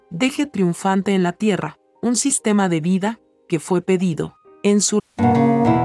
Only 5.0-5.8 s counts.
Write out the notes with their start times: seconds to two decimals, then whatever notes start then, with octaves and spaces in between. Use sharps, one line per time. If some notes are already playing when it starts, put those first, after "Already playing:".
5.19 G2 B2 A#3
5.35 C#3
5.65 E2 B2 E4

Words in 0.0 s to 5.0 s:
deje triunfante en la tierra un sistema de vida que fue pedido en su